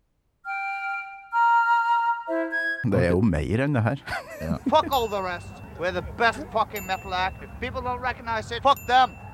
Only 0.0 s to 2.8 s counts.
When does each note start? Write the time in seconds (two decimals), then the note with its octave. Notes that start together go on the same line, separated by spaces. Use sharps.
0.46 G5 F6
1.33 A#5 F6
2.27 E4 C5 E5
2.51 G#6